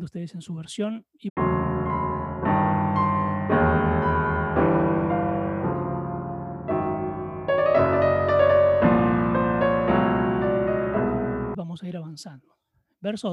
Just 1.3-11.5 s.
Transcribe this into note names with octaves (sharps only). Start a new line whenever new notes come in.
E1 D2 C#3 F#3 C6
C6
B5
G1 G2 D#3
C6
E1 D#2 D#3 G#3
B5
G1 G2 E3 G3
F5
D2 C#3 F3 A3
G#1 F#2 D#3 E5
C#5
D5
D#5
F#1 F#2 C#3 E5
D5
D#5
D5
C#5
D5
C2 A#2 F3
C5
C#5
C#2 B2 F#3 A3
D5
D#5
D#5
C2 B2 G#3 E5